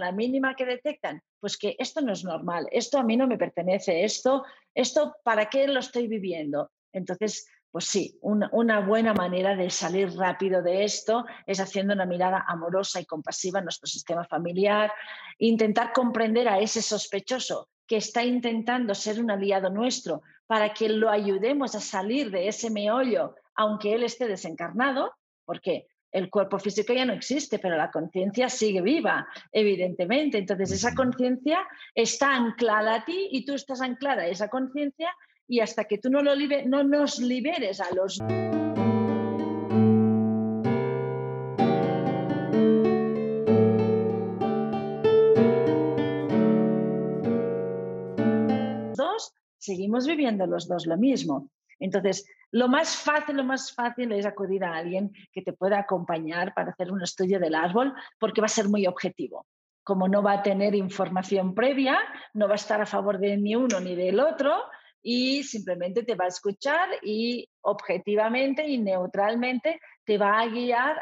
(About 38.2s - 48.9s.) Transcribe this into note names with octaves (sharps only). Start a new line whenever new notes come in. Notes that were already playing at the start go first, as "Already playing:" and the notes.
Already playing: A2 A3
F#4
D#4
A2 G3 A#3 C4
D4
D#4
A2 A3 F#4
C3 G3 A#3
C3 D#3 F#3 A#3 G4
C4
C4
D4
D3 A3 D#4
F#4
C5
A2 F#3 A#3 A4
A4
G4
D3 A3 G4
G4
A4
C3 G3 A#3 F#4
D#4
D4
D3 F#3 A3 D#4
C3 F#3 A#3
A#2 A3 D4
C4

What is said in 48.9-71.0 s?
dos, seguimos viviendo los dos lo mismo. Entonces, lo más fácil, lo más fácil es acudir a alguien que te pueda acompañar para hacer un estudio del árbol, porque va a ser muy objetivo. Como no va a tener información previa, no va a estar a favor de ni uno ni del otro, y simplemente te va a escuchar y objetivamente y neutralmente te va a guiar